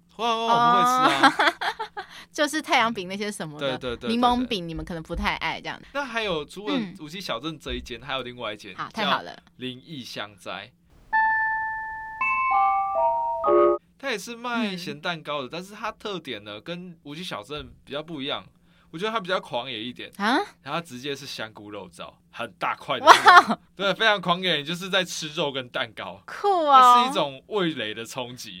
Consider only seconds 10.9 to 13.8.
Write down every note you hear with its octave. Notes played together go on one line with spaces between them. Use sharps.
A5 A6
C6 C#7 E7
G5 G#5 D6
E5 A#5
F4 G#4 D5 G#5 C#6 D#6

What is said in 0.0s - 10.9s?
会会，我们会吃啊。就是太阳饼那些什么的，对对对，柠檬饼你们可能不太爱这样。那还有除了无锡小镇这一间，还有另外一间，好，太好了，林异香斋，